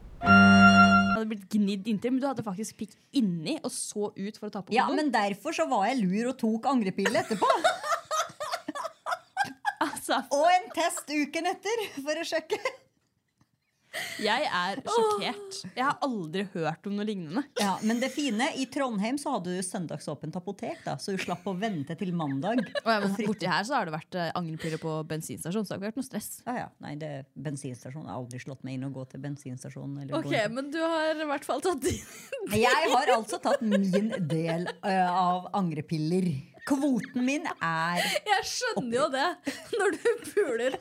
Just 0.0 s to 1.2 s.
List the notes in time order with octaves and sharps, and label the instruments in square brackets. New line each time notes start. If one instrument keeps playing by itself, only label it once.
[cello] G2 [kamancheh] F5 F6